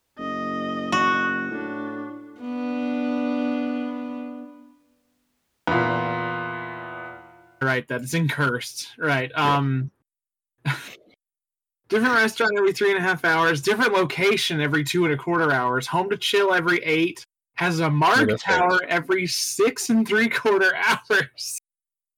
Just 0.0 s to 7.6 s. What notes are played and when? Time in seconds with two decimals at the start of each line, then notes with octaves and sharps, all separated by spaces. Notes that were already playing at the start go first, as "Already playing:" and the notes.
0.19 F#1 D#5
0.92 F#4
1.51 A2 D4
2.41 B3 D4
5.67 E2 A#2